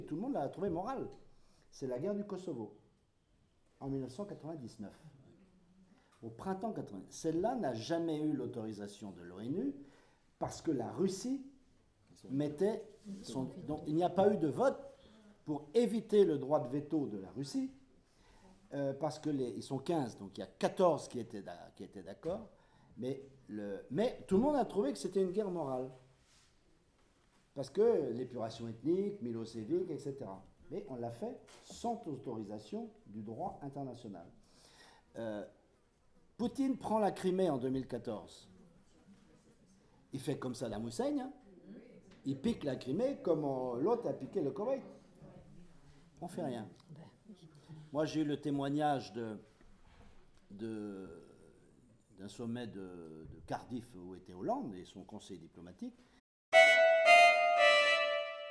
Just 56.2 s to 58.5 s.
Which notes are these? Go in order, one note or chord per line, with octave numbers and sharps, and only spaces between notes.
E5 F#5
D#5 F5
D5 E5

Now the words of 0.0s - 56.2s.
tout le monde l'a trouvé morale. C'est la guerre du Kosovo en 1999. Au printemps 80. Celle-là n'a jamais eu l'autorisation de l'ONU parce que la Russie mettait son... Donc il n'y a pas eu de vote pour éviter le droit de veto de la Russie, euh, parce que sont 15, donc il y a 14 qui étaient, qui étaient d'accord, mais, le, mais tout le monde a trouvé que c'était une guerre morale. Parce que l'épuration ethnique, Milosevic, etc. Mais on l'a fait sans autorisation du droit international. Euh, Poutine prend la Crimée en 2014. Il fait comme ça la Hussein. Hein il pique la Crimée comme l'autre a piqué le Koweït. On fait rien. Moi, j'ai eu le témoignage d'un sommet de, Cardiff où était Hollande et son conseil diplomatique.